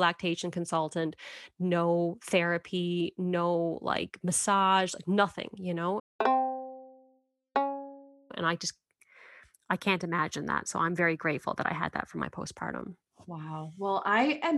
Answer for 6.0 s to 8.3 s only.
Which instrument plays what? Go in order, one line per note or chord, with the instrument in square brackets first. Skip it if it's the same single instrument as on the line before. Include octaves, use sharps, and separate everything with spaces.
[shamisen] A3
C4
C#4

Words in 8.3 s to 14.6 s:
and i just i can't imagine that so i'm very grateful that i had that for my postpartum wow well i am